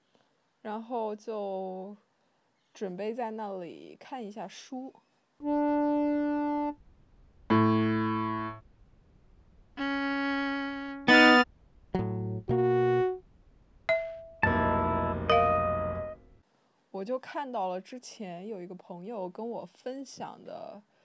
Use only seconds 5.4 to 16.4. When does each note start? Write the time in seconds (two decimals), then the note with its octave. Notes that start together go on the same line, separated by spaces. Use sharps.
5.41 D4
7.50 A2
9.78 C#4
11.08 B3 D#4 F6 A6
11.95 A2 F#3
12.49 B2 A#3 F#4
13.89 E5
14.43 F1 B1 A#3 E4 A5
15.30 A#4 D#5 F5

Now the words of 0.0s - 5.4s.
然后就准备在那里看一下书，